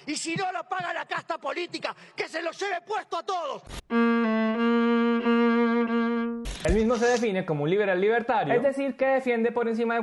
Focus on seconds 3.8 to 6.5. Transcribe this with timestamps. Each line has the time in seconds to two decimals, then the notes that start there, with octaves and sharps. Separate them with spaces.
3.91 A#3
4.24 A3
4.57 A#3
5.22 A#3
5.89 A#3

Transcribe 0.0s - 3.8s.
Y si no lo paga la casta política, que se lo lleve puesto a todos.